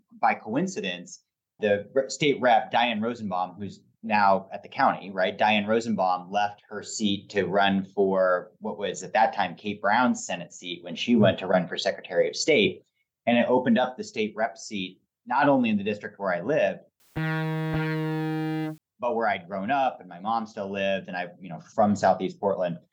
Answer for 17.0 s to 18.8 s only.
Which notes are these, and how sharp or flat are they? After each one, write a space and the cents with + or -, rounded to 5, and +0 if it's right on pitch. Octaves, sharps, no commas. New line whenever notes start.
D#3 +30
D#3 +15